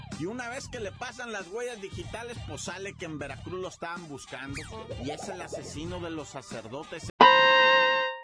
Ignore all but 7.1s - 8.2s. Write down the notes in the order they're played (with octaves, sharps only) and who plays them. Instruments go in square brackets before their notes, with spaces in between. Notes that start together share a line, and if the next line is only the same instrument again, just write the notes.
[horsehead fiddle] C5 [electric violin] A#5 [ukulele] B5